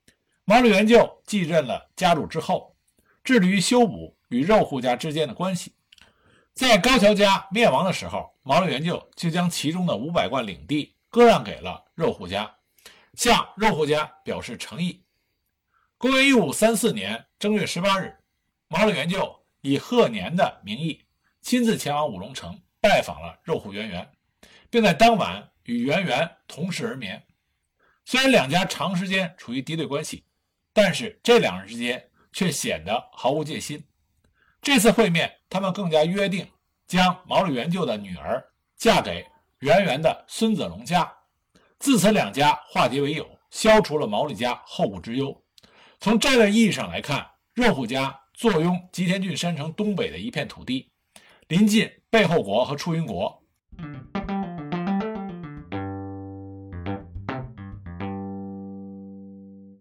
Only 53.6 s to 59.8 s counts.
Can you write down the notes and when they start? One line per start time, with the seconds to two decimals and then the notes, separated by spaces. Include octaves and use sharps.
53.72 G3
53.79 F3
53.82 D3
53.93 C3
54.04 D3
54.15 G3
54.23 F3
54.28 G3
54.43 F3
54.58 D3
54.72 F3
54.87 G3
55.00 A3
55.15 G3
55.29 F3
55.43 D3
55.57 F2
55.72 G2
56.72 F2
56.86 G2
57.00 F2
57.15 G2
57.28 C3
57.43 A2
57.57 G2
57.72 G2
57.86 F2
58.00 G2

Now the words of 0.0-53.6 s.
毛利元就继任了家主之后，致力于修补与肉户家之间的关系。在高桥家灭亡的时候，毛利元就就将其中的五百贯领地割让给了肉户家，向肉户家表示诚意。公元一五三四年正月十八日。毛利元就以贺年的名义亲自前往五龙城拜访了肉户源元，并在当晚与源元同室而眠。虽然两家长时间处于敌对关系，但是这两人之间却显得毫无戒心。这次会面，他们更加约定将毛利元就的女儿嫁给源元的孙子龙家。自此，两家化敌为友，消除了毛利家后顾之忧。从战略意义上来看，热户家。坐拥吉田郡山城东北的一片土地，临近背后国和出云国，